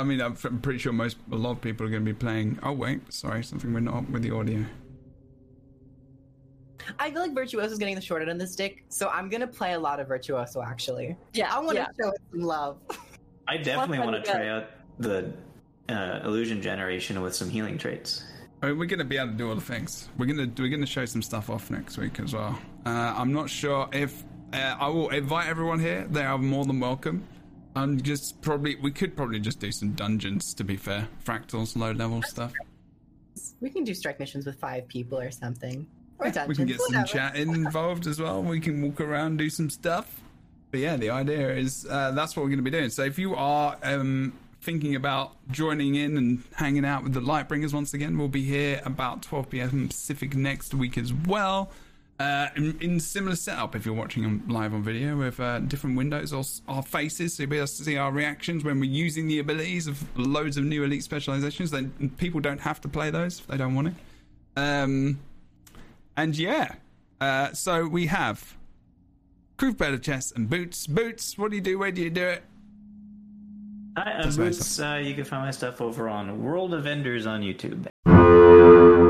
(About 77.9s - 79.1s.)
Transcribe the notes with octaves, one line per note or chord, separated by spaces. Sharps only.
F2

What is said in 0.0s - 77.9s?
I mean, I'm, I'm pretty sure most a lot of people are going to be playing. Oh wait, sorry, something went up with the audio. I feel like Virtuoso is getting the short end of the stick, so I'm gonna play a lot of Virtuoso actually. Yeah, I want to yeah. show it some love. I definitely want to try out the uh, illusion generation with some healing traits. I mean, we're going to be able to do all the things. We're going to we're going to show some stuff off next week as well. Uh, I'm not sure if uh, I will invite everyone here. They are more than welcome. I'm just probably we could probably just do some dungeons. To be fair, fractals, low level stuff. We can do strike missions with five people or something. Or We can get some chat involved as well. We can walk around, do some stuff. But yeah, the idea is uh, that's what we're going to be doing. So if you are um, thinking about joining in and hanging out with the Lightbringers once again, we'll be here about 12 p.m. Pacific next week as well. Uh, in, in similar setup, if you're watching on, live on video with uh, different windows or our faces, so you'll be able to see our reactions when we're using the abilities of loads of new elite specializations. Then people don't have to play those if they don't want it. Um, and yeah, uh, so we have Kroof Better Chest and Bootts. Bootts, what do you do? Where do you do it? Hi, I'm That's my Bootts. Uh, you can find my stuff over on World of Enders on YouTube